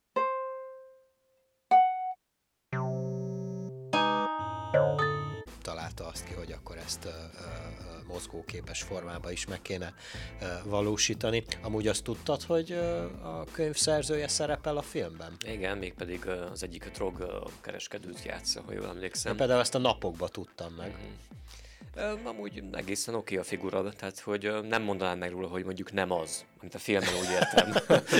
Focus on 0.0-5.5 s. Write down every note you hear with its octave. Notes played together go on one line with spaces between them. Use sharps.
C5
F#5
C3 F#3
G#3 D#4 B4 G#5 D6
F#2 A2
D3 C5 C#5 D#5
A4 D#6 A6